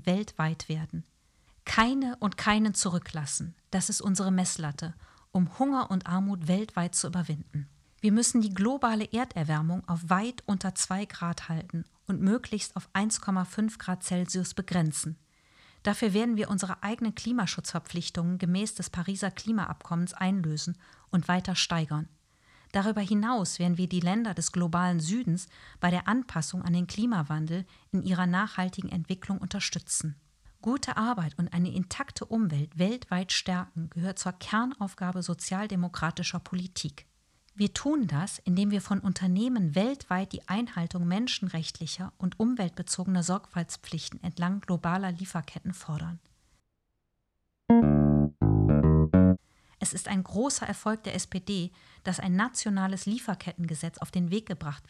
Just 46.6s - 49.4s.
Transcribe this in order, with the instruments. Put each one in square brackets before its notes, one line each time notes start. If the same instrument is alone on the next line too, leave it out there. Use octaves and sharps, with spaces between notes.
[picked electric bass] A#3
D2
G#1
D2
D#2
F#2